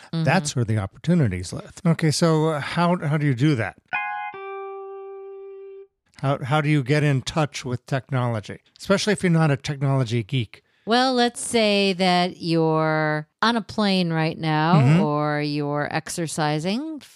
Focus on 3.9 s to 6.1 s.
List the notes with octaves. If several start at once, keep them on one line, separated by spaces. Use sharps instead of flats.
F#5 G#5 C6
G4